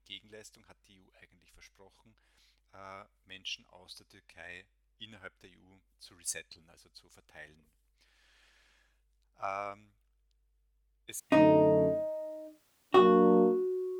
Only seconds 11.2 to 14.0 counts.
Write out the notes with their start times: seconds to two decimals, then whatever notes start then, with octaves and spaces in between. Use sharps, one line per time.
11.32 F#2 D3 A3 D#4
12.94 F#3 A#3 D4 F#4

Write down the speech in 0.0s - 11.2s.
Gegenleistung hat die EU eigentlich versprochen, äh, Menschen aus der Türkei innerhalb der EU zu resetteln, also zu verteilen. Ähm, es